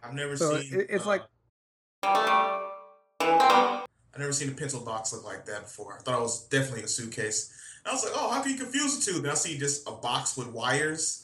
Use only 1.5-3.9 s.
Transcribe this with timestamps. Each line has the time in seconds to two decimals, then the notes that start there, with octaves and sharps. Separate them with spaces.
2.03 G3
2.15 A3
2.27 G3
3.20 E3
3.40 C4
3.50 G3 B3